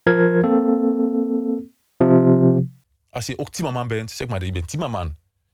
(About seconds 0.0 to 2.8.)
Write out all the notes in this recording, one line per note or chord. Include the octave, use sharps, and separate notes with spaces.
F3 A#4 G#6
A#3 C4 A4
C3 F3